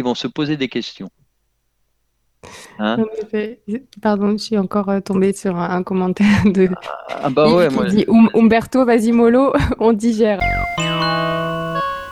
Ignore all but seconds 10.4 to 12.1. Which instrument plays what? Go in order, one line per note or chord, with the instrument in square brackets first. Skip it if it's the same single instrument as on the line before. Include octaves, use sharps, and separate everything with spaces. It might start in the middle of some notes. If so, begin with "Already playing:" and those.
[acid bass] F#1 [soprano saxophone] F5
[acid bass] E3 [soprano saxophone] D#4 [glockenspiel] C6 E7 F#7
[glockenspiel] C#6 F#6
[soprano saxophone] C#5